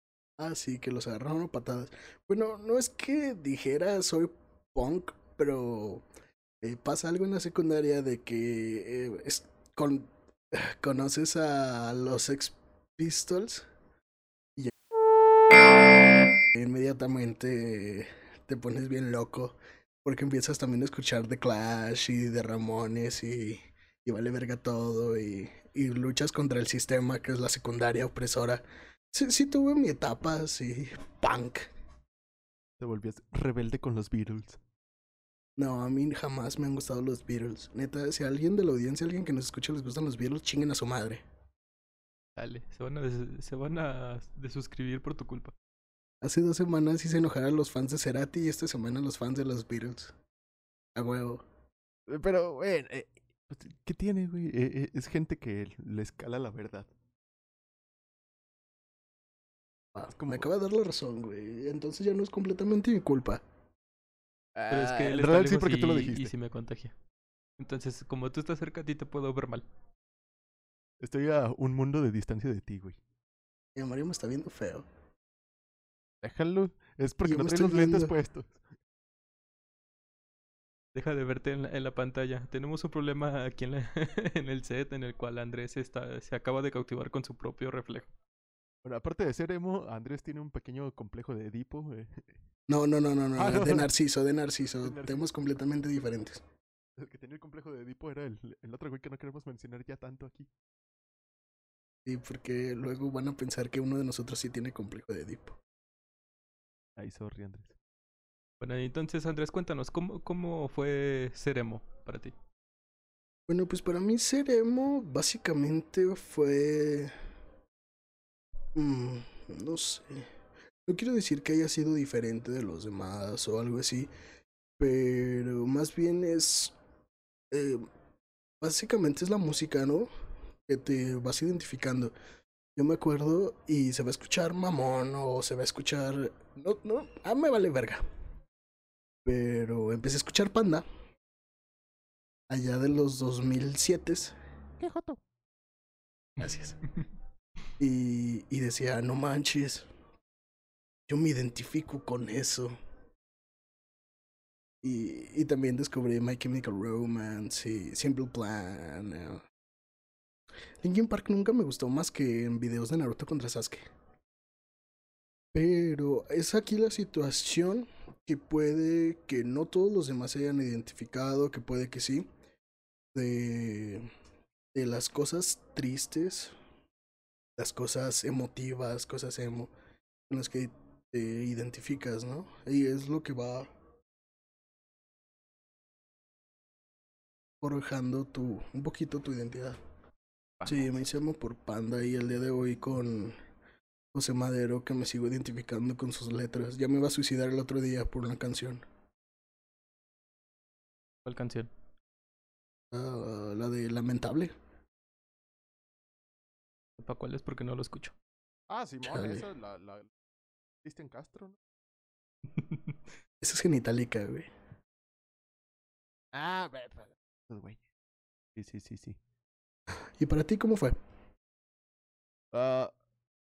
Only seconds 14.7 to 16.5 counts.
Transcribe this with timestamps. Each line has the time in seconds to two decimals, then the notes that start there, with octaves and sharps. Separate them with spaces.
14.94 A4
15.51 C2 C7 D7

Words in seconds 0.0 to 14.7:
Ah, sí, que los agarraron a patadas. Bueno, no es que dijera soy punk, pero eh, pasa algo en la secundaria de que eh, es con, conoces a los Sex Pistols y